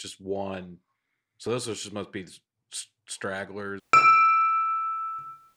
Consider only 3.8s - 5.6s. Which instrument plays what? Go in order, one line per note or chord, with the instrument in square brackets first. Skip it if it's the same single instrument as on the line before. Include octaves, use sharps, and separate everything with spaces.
[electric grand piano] E6 D7